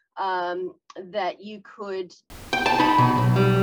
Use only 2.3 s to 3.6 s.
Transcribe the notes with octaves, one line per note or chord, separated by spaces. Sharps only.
G5
A5
D#4 B5
B2
B1
G3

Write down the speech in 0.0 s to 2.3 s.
um, that you could